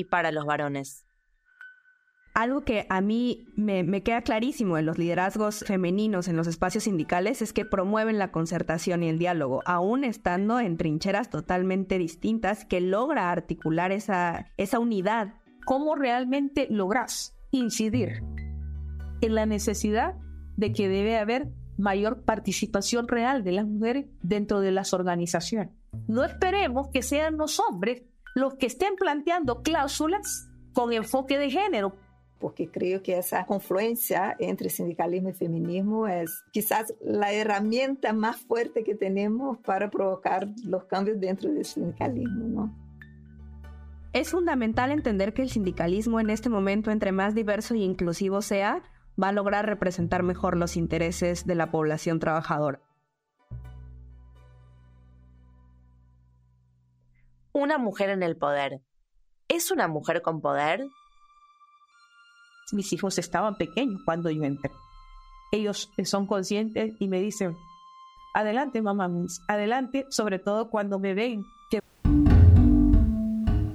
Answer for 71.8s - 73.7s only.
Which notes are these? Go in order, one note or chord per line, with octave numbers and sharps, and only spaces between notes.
D3
F2 G#2
G1
A3
G#2